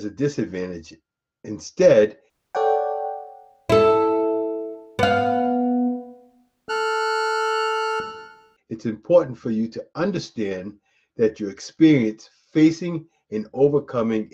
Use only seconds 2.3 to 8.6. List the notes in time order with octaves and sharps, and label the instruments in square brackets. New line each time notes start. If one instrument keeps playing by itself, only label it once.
[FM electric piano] A4 C#5 D5 F#5 G5
[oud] E4 A4
B3 F5
[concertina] A4 F6 F#6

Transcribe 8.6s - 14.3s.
it's important for you to understand that your experience facing and overcoming